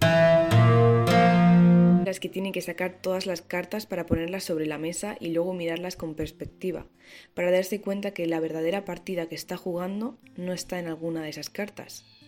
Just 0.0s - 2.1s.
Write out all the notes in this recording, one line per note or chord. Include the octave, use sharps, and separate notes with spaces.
E3
A#2
F3 A#3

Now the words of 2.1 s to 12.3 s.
las que tienen que sacar todas las cartas para ponerlas sobre la mesa y luego mirarlas con perspectiva, para darse cuenta que la verdadera partida que está jugando no está en alguna de esas cartas,